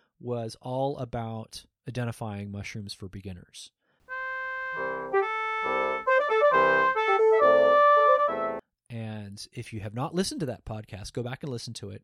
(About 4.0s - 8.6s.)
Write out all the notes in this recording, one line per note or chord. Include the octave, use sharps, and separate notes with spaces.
C5
C2 C3 E3
G4
A4
C2 C3 G3
C5
D5
A4
D5
C2 C3 E3 C5
A4
G4
A4
E5
C2 C3 A3 D5
A4
C5
D5
E2 C3 A3 E5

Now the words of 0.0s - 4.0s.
was all about identifying mushrooms for beginners.